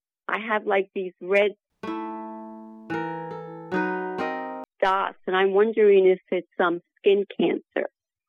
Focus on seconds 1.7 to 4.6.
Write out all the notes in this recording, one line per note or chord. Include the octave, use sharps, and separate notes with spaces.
A3 E4
E3 A#4
A4
F#3 D#4 B4
C4 A#4 D#5